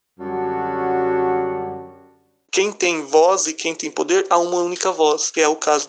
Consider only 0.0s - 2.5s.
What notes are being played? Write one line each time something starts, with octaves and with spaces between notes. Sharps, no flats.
F#2 D3 F#3 G3 F#4 A5